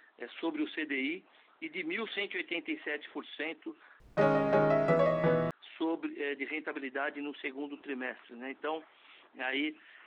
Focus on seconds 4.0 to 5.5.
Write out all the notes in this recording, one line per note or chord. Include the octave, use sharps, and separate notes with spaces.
D#3 G#3 C#4 D#5
D#5
D#3 G#3 C#4
E5
E3 B3 E5
C#5
D#5
E3 B3